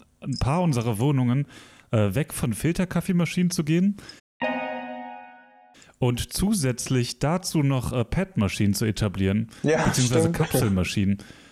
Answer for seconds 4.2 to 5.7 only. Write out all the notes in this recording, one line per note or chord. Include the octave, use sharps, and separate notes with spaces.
B3 C4 D#5 F#5 G#5 A#5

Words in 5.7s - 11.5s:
und zusätzlich dazu noch äh, PET-Maschinen zu etablieren, ja, beziehungsweise stimmt. Kapselmaschinen.